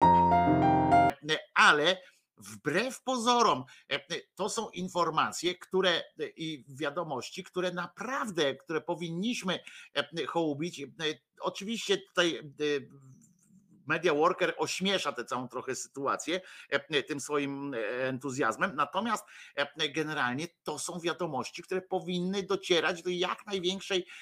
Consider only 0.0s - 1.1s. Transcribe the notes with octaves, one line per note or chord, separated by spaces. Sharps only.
F2 A#5
F5
C3 D#3
G5
F5